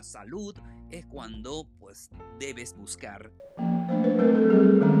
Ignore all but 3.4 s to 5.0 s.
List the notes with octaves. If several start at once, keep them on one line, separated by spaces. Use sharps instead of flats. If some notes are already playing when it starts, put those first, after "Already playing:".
Already playing: C#5
F3 A#3 C#4
F#3 A3 D4 C5
B4
F#3 A3 C4 A#4
A4
G3 C4 G#4
D#3 G#3 C#4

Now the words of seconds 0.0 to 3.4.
salud, es cuando pues debes buscar